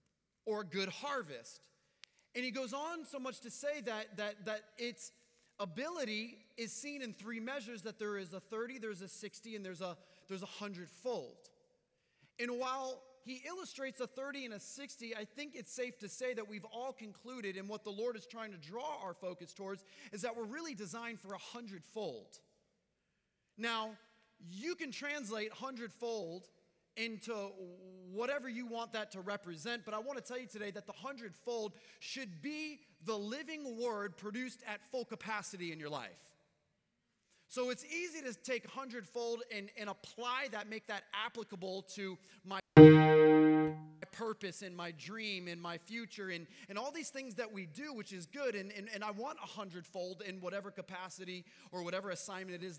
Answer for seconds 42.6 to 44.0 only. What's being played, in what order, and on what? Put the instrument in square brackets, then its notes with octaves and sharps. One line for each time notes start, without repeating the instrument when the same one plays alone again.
[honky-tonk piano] D#3